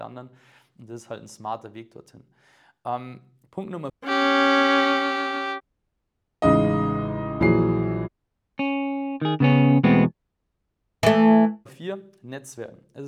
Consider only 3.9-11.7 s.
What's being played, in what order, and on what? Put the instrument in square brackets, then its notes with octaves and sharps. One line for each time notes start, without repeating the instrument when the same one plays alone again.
[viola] C#4 [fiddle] G4
[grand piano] A1 C#3 G#3 D#4 D#5
A#1 E3 F#3 G#4 C7
[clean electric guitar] C#4
D#3 G#4
C#3 B3 C#4
E2 B2 G#3 A3 B3 C4
[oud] E3 A3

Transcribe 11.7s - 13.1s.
vier, Netzwerken. Es